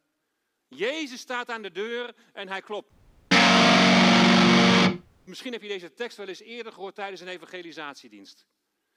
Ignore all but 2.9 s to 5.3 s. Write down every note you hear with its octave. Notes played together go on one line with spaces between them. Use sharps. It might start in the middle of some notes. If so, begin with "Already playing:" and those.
F#2 A#2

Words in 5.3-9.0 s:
Misschien heb je deze tekst wel eens eerder gehoord tijdens een evangelisatiedienst.